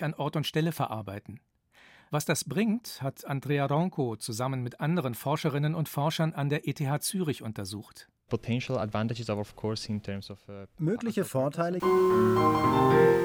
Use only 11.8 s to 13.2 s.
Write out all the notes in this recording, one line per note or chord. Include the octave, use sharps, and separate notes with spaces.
F#3 C6
A2
D#3 C6
C6
C3
A5
F3 A#4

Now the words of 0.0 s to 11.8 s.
an Ort und Stelle verarbeiten. Was das bringt, hat Andrea Ronco zusammen mit anderen Forscherinnen und Forschern an der ETH Zürich untersucht. Uh, Mögliche Vorteile